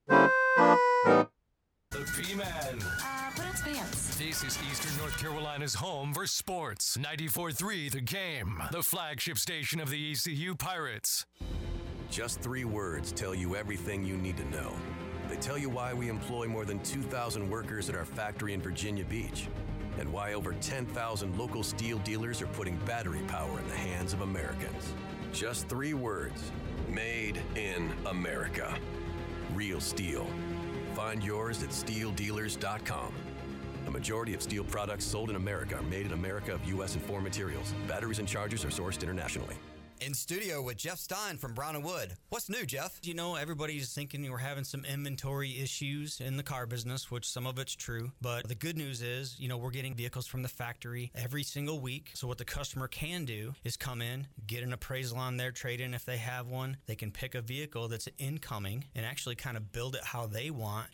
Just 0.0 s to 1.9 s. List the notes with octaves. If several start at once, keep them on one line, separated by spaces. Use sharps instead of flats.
D3 G3 A#3 C#4 E4 C5
F3 A#3 D4 B4
A2 E3 G3 B3 D#4 A#4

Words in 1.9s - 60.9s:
The P-Man. Uh, put its pants. This is Eastern North Carolina's home for sports. 94.3 The Game. The flagship station of the ECU Pirates. Just three words tell you everything you need to know. They tell you why we employ more than 2,000 workers at our factory in Virginia Beach, and why over 10,000 local STIHL dealers are putting battery power in the hands of Americans. Just three words Made in America. Real STIHL. Find yours at stihldealers.com. A majority of STIHL products sold in America are made in America of U.S. and foreign materials. Batteries and chargers are sourced internationally. In studio with Jeff Stein from Brown and Wood. What's new, Jeff? You know, everybody's thinking we're having some inventory issues in the car business, which some of it's true. But the good news is, you know, we're getting vehicles from the factory every single week. So what the customer can do is come in, get an appraisal on their trade in if they have one. They can pick a vehicle that's incoming and actually kind of build it how they want.